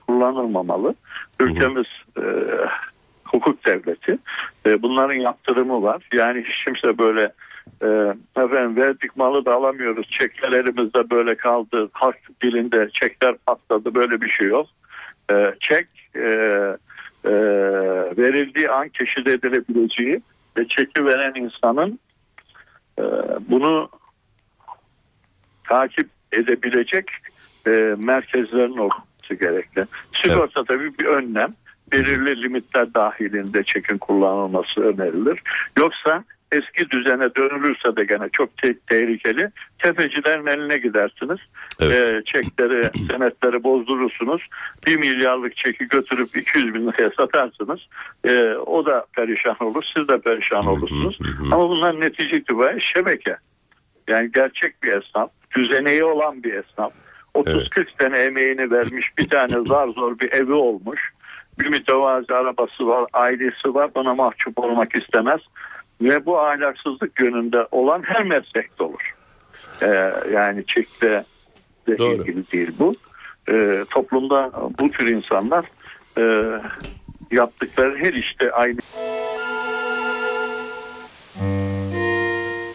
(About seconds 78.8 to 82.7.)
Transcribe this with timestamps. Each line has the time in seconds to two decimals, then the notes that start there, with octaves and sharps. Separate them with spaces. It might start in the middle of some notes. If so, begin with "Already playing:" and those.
78.94 B3 A4 E5
79.39 F6
81.37 G2
81.93 F4 A#4